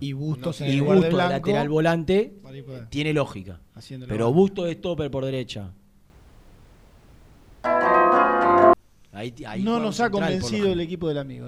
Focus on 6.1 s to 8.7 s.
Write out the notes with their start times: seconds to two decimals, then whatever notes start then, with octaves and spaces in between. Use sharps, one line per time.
7.64 B2 E4
7.81 F3 F#3 D#4
7.94 D#4
8.12 B3 C#4 F4 G#4
8.41 G2 F3
8.58 C3 F3 A3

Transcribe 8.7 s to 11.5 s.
Ahí, ahí no nos ha convencido el equipo del amigo.